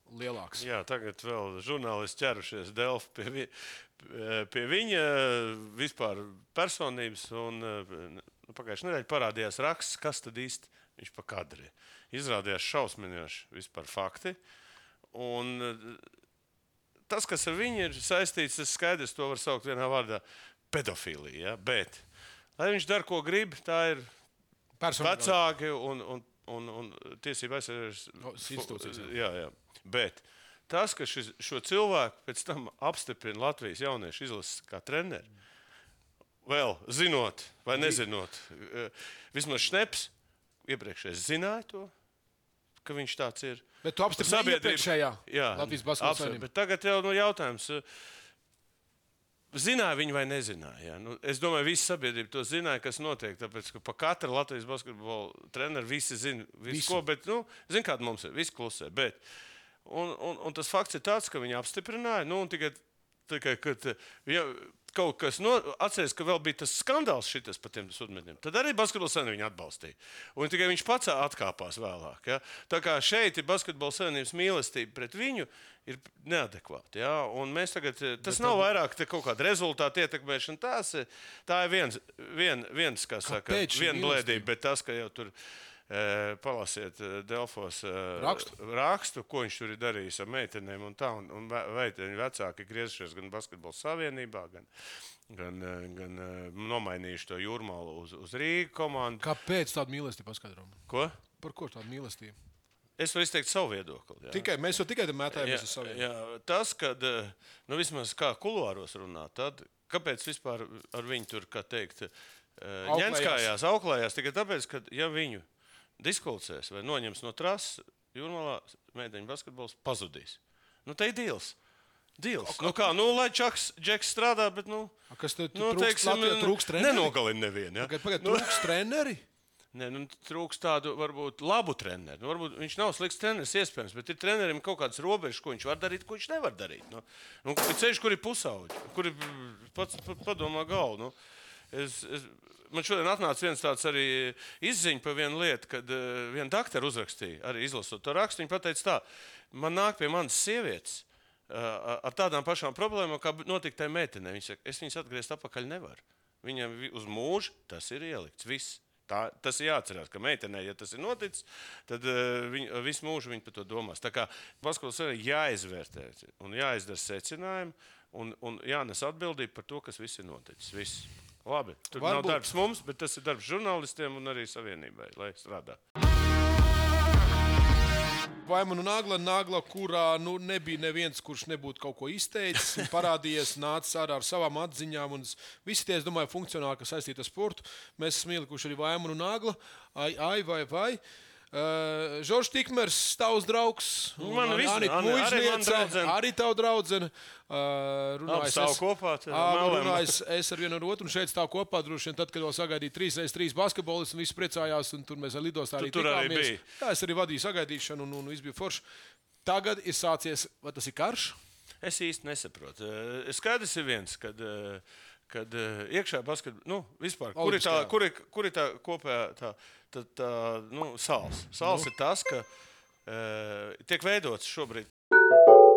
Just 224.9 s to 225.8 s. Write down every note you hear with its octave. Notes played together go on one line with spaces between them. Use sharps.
F#4 G4 A4 A#5 F#6
B4 E5
F#4 G#4 A4 B4 C#5 G5